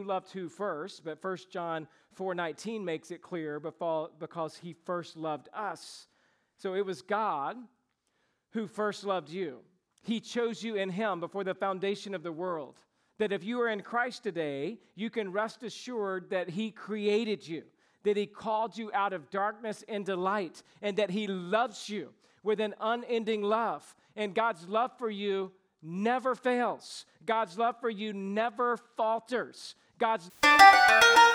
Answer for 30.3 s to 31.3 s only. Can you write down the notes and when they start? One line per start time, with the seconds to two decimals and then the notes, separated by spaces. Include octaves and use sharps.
30.43 D4
30.59 G4
30.73 F#5
30.88 A3
31.01 A#4
31.16 A#4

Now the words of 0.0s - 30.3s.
loved who first, but 1 John 4:19 makes it clear because he first loved us. So it was God who first loved you. He chose you in him before the foundation of the world. That if you are in Christ today, you can rest assured that he created you, that he called you out of darkness into light, and that he loves you with an unending love. And God's love for you never fails. God's love for you never falters. God's